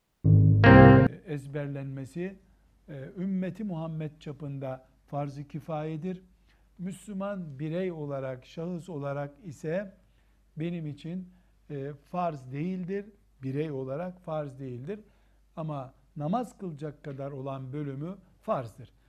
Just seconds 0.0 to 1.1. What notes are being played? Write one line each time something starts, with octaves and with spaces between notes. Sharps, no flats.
G#1
C2 A#3 C4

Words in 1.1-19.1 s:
ezberlenmesi e, ümmeti Muhammed çapında farz-ı kifayedir. Müslüman birey olarak, şahıs olarak ise benim için e, farz değildir. Birey olarak farz değildir. Ama namaz kılacak kadar olan bölümü farzdır.